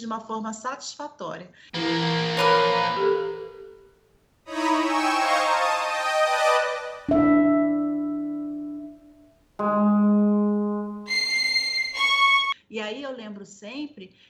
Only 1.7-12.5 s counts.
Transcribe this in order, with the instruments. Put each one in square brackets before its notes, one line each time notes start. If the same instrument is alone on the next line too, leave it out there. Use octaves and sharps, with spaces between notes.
[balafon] E3 E4 [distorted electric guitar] F3 A#3
[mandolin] A#4 B4 F5 [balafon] C#5 A5 D6
[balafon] G4 A4
[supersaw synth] D#4 E4 C#5 A#5 B5 D#6
G5 G#5 C#6 E6
C5 D#5 F5 A#5 C#6 G#6
A5 D#6
D#5 G5
B4 D5 D#5 A5 D6 F#6
[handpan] D4 E5
[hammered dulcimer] G#3
[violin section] C7
C#6